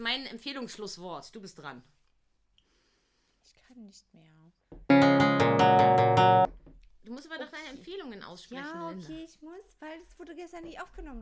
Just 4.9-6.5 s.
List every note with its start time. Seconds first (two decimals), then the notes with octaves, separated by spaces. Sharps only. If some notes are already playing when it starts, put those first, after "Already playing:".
Already playing: C#3 F3 C#4
5.02 G#3
5.20 G#3
5.40 A#2
5.59 F#3
5.79 A#2
5.98 A#2
6.17 F#3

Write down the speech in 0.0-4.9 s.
mein Empfehlungsschlusswort. Du bist dran. Ich kann nicht mehr.